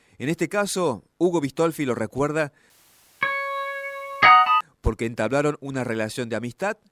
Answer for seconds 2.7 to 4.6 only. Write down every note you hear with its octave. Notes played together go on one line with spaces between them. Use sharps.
C#5
G#4 D#5 F#5 A#5 D#6
A5 B5 D#6